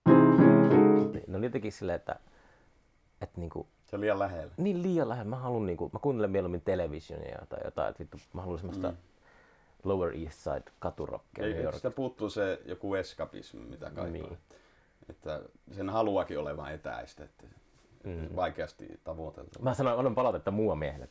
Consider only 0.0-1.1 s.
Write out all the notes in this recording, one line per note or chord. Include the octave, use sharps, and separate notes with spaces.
C3 E3 C4 D#4 G#4
C3 E3 G#3 C#4
C#3 G#3 D#4 F#4 A4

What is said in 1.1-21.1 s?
niin ne oli jotenkin silleen, että, että niin kuin, se on liian lähellä. Niin liian lähellä. Mä haluan niinku, mä kuuntelen mieluummin televisionia tai jotain, että vittu, mä haluan semmoista mm. Lower East Side katurokkia. Ei, sitä puuttuu se joku eskapismi, mitä kaipaa. Niin. Että sen haluakin olevan etäistä. Että mm. vaikeasti tavoiteltava. Mä sanoin, annan palautetta muomiehelle.